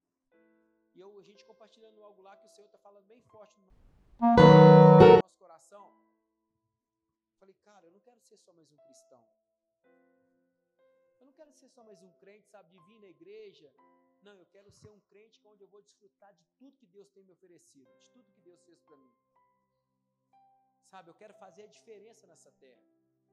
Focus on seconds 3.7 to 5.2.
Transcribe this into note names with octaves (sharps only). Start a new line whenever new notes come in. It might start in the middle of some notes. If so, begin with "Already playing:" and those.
A#3
D#3 F#3 B4
F#4 A4 A#4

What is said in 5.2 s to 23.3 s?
nosso coração. Falei, cara, eu não quero ser só mais um cristão. Eu não quero ser só mais um crente, sabe, de vir na igreja. Não, eu quero ser um crente onde eu vou desfrutar de tudo que Deus tem me oferecido, de tudo que Deus fez para mim. Sabe, eu quero fazer a diferença nessa terra.